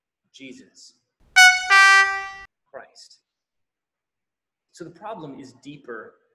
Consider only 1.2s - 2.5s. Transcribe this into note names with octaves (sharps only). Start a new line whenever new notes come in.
F#5
G4